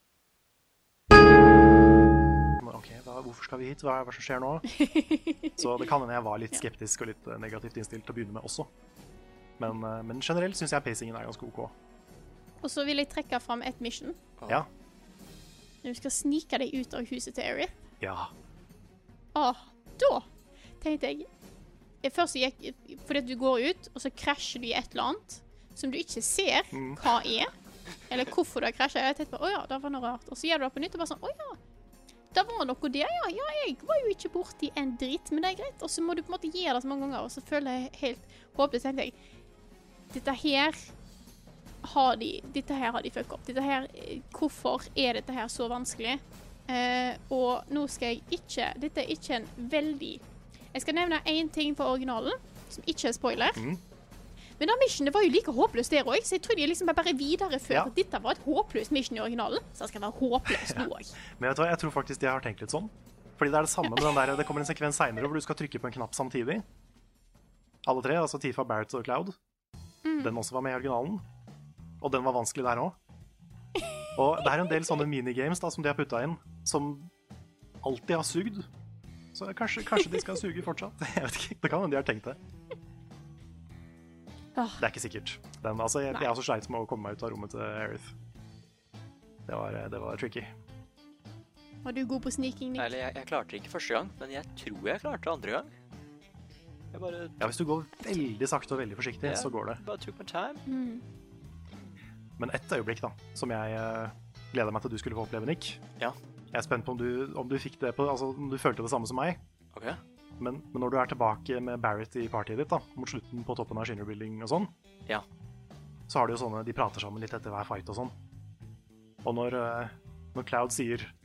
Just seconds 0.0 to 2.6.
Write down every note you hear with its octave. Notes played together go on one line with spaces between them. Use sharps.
C#2 A2 D3 G#4 G#5 G#6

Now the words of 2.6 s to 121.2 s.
sånn OK, hva, hvorfor skal vi hit? Hva er det som skjer nå? Så det kan hende jeg var litt skeptisk og litt eh, negativt innstilt til å begynne med også. Men, eh, men generelt syns jeg pacingen er ganske OK. Og så vil jeg trekke fram et mission. Ja. Når du skal snike deg ut av huset til Ari. Ja. Ah, da tenkte jeg Først gikk Fordi du går ut, og så krasjer du i et eller annet som du ikke ser Mm. hva er. Eller hvorfor du har krasja. Jeg tenkte bare, å ja, det var noe rart. Og så gjør du det på nytt og bare sånn Å ja. Det var noe der, ja. Ja, jeg var jo ikke borti en dritt, men det er greit. Og så må du på en måte gjøre det så mange ganger, og så føler jeg helt håpløst. tenkte jeg Dette her har de Dette her har de fucka opp. Dette her eh, Hvorfor er dette her så vanskelig? Eh, og nå skal jeg ikke Dette er ikke en veldig Jeg skal nevne én ting på originalen, som ikke er spoiler. Mm. Men da missionet var jo like håpløst der òg, så jeg trodde de liksom bare videreførte Ja. at dette var et håpløst mission i originalen. Så det skal være håpløst nå òg. Men vet du hva, jeg tror faktisk de har tenkt litt sånn. Fordi det er det samme med den der Det kommer en sekvens seinere hvor du skal trykke på en knapp samtidig. alle tre, altså Tifa, Barrett og Cloud. Den også var med i originalen. Og den var vanskelig der òg. Og det er en del sånne minigames da, som de har putta inn, som alltid har sugd. Så kanskje, kanskje de skal suge fortsatt. Jeg vet ikke, Det kan hende de har tenkt det. Det er ikke sikkert. Den, altså, jeg, jeg er også sleit med å komme meg ut av rommet til Aerith. Det var, det var tricky. Var du god på sniking, Nick? Nei, jeg, jeg klarte det ikke første gang, men jeg tror jeg klarte det andre gang. Jeg bare, Ja, Hvis du går veldig sakte og veldig forsiktig, yeah. så går det. bare took my time. Men ett øyeblikk da, som jeg uh, gleder meg til du skulle få oppleve, Nick. Ja, Jeg er spent på om du, om du fikk det på, altså om du følte det samme som meg. ok. Men, men når du er tilbake med Barrett i partiet ditt, da, mot slutten på toppen av Shinner Building og sånn, Ja. så har de jo sånne De prater sammen litt etter hver fight og sånn. Og når, eh, når Cloud sier